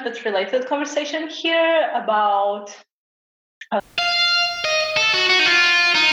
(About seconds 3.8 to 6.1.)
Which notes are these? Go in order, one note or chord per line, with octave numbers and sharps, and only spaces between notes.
F5
D#5
A4
F#4
F#4
D#4
F4
D#4